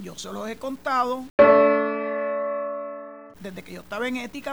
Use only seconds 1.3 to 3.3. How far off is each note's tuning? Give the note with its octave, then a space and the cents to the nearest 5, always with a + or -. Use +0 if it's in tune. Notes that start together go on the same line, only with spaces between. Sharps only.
A3 +0 D4 -40